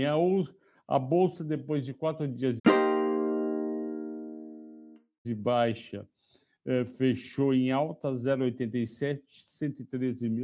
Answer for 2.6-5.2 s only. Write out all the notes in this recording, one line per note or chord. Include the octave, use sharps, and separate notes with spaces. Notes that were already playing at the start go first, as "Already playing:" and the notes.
A#3 D#4 G4 C5